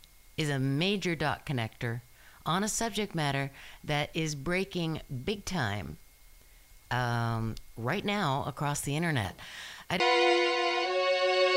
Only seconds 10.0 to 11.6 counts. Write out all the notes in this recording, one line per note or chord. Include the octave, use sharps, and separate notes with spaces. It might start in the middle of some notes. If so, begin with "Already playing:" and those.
Already playing: F4 B4 F#5
F#4 C#5 F#5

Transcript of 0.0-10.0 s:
is a major dot connector on a subject matter that is breaking big time um, right now across the internet. I'd